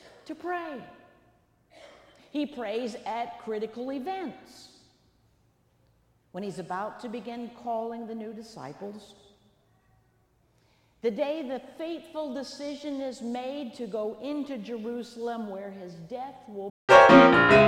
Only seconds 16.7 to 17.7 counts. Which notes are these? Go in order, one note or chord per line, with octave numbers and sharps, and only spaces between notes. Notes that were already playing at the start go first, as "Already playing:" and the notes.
G4 A#4 C5 C#5 E5 G#5
F3 A#3 C4 C#4
A#1 F6
C#2 G#3 E5 D#7